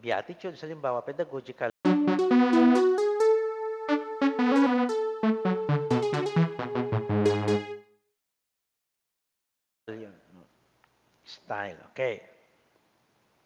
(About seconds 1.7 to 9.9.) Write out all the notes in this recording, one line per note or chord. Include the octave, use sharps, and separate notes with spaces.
F#3 D4
F#3
F#4
B3
E4
F#4
G#4
A4
D4
C#4
B3
C#4 B4
B3
A4
A3
F#3
D3
B2 A4
G#4
D3 F#4
G#4
E3
B2
B2
A2
G#2
G#4
G#4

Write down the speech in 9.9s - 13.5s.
yun. Style. Okay.